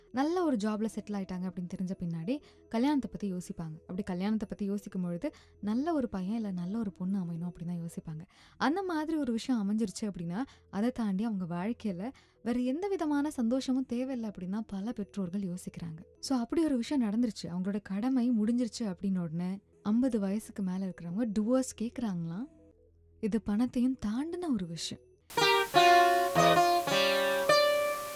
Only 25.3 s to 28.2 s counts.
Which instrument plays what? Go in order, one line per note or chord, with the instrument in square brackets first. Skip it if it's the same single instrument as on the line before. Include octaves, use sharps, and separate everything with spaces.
[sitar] G4 A#4
C#4 F4 F#4
E2 D#5
F4
G3 C#4
D5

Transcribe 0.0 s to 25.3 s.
நல்ல ஒரு ஜாப்ல செட்டில் ஆயிட்டாங்க அப்படின்னு தெரிஞ்ச பின்னாடி கல்யாணத்தை பற்றி யோசிப்பாங்க. அப்படி கல்யாணத்தை பற்றி யோசிக்கும் பொழுது நல்ல ஒரு பையன் இல்லை நல்ல ஒரு பொண்ணு அமையணும் அப்படின்னு தான் யோசிப்பாங்க. அந்த மாதிரி ஒரு விஷயம் அமைஞ்சிருச்சு அப்படின்னா அதை தாண்டி அவங்க வாழ்க்கையில் வேற எந்த விதமான சந்தோஷமும் தேவையில்லை அப்படின்னா பல பெற்றோர்கள் யோசிக்கிறாங்க. ஸோ அப்படி ஒரு விஷயம் நடந்துருச்சு. அவங்களோட கடமை முடிஞ்சிருச்சு அப்படின்னு உடனே ஐம்பது வயசுக்கு மேலே இருக்கிறவங்க டிவோர்ஸ் கேட்குறாங்களாம் இது பணத்தையும் தாண்டின ஒரு விஷயம்.